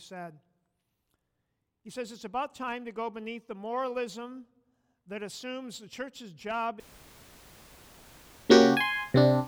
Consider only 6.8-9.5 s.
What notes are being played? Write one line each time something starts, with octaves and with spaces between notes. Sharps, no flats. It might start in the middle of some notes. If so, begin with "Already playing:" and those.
C#3 A#3 C#4 F#4 G4
G#5 C6
C3 C4 D4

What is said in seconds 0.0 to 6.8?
said. He says, It's about time to go beneath the moralism that assumes the church's job